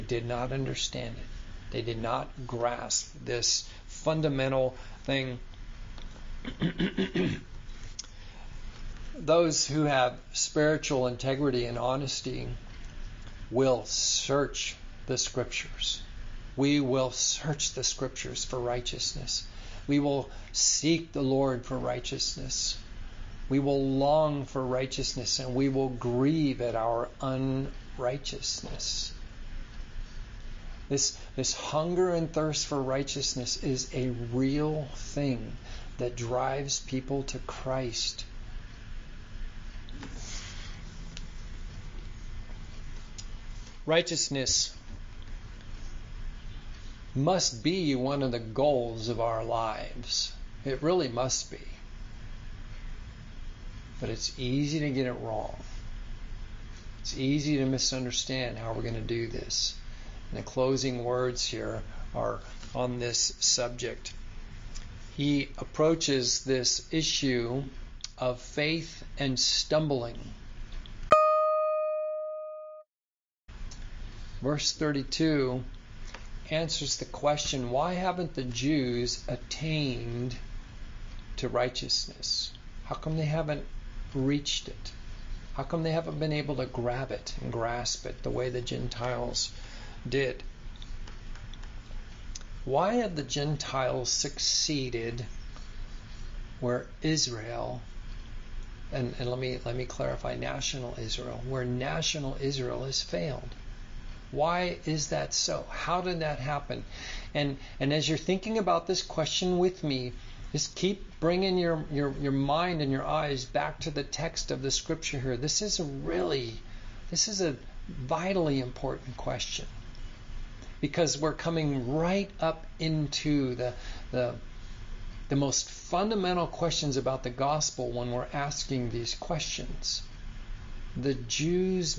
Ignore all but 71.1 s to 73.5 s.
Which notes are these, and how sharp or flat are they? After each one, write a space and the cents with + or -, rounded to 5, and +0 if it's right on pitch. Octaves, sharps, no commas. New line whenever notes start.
D#5 -10